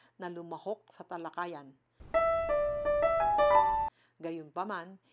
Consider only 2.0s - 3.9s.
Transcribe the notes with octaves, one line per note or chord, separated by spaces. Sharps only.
E5
D5
D5
E5
G#5
D5
B5
A5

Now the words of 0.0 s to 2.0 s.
na lumahok sa talakayan.